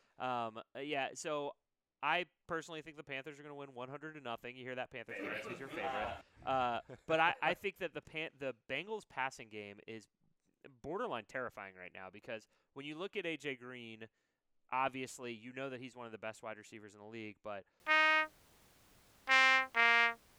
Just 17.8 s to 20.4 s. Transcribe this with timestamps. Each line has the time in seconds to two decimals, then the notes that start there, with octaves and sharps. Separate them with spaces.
17.88 D#4
19.29 C4
19.76 A#3